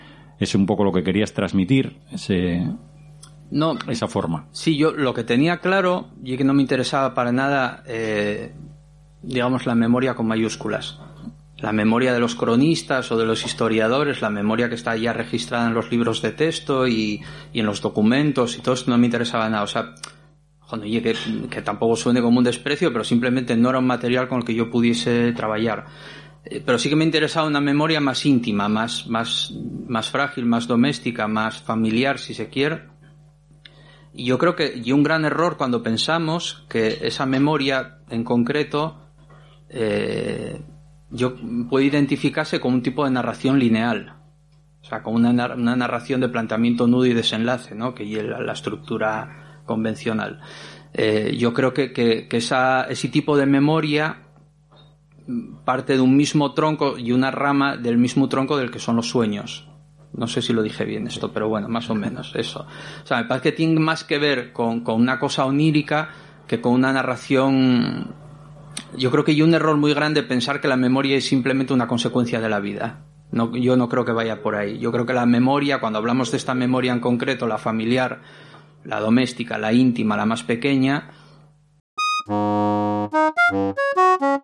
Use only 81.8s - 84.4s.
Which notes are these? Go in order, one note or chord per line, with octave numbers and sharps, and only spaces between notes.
D#6
G#2
D#4
F5
G2
C#5
F#4
C#4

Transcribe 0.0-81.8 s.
es un poco lo que querías transmitir, ese, no, esa forma. Sí, yo lo que tenía claro y que no me interesaba para nada, eh, digamos, la memoria con mayúsculas. La memoria de los cronistas o de los historiadores, la memoria que está ya registrada en los libros de texto y, y en los documentos y todo esto no me interesaba nada. O sea, cuando que, que tampoco suene como un desprecio, pero simplemente no era un material con el que yo pudiese trabajar. Eh, pero sí que me interesaba una memoria más íntima, más, más, más frágil, más doméstica, más familiar, si se quiere. Y yo creo que, y un gran error cuando pensamos que esa memoria en concreto, eh, yo puede identificarse con un tipo de narración lineal. O sea, con una, una narración de planteamiento nudo y desenlace, ¿no? Que la estructura convencional. Eh, yo creo que, que, ese tipo de memoria parte de un mismo tronco y una rama del mismo tronco del que son los sueños. No sé si lo dije bien esto, pero bueno, más o menos eso. O sea, me parece que tiene más que ver con, con una cosa onírica que con una narración. Yo creo que hay un error muy grande pensar que la memoria es simplemente una consecuencia de la vida. No, yo no creo que vaya por ahí. Yo creo que la memoria, cuando hablamos de esta memoria en concreto, la familiar, la doméstica, la íntima, la más pequeña,